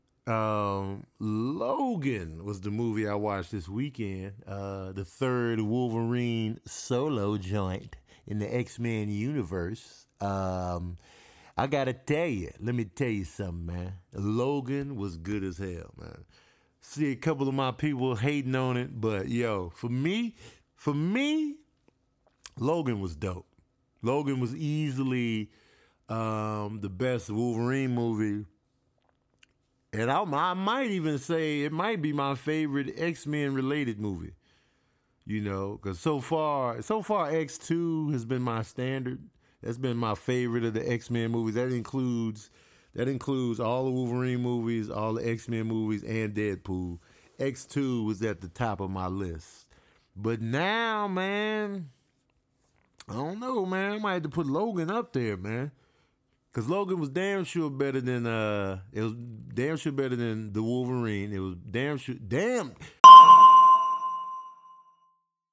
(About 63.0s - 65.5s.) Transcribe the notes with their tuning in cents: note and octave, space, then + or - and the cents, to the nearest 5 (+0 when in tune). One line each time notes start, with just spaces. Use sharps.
C6 -10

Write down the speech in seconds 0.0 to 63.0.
um, Logan was the movie I watched this weekend. Uh, the third Wolverine solo joint in the X Men universe. Um, I gotta tell you, let me tell you something, man. Logan was good as hell, man see a couple of my people hating on it, but yo, for me, for me, Logan was dope. Logan was easily um, the best Wolverine movie. And I, I might even say it might be my favorite X Men related movie. You know, because so far, so far, X Two has been my standard. That's been my favorite of the X Men movies. That includes that includes all the Wolverine movies, all the X Men movies, and Deadpool. X2 was at the top of my list. But now, man, I don't know, man. I might have to put Logan up there, man. Cause Logan was damn sure better than uh it was damn sure better than the Wolverine. It was damn sure damn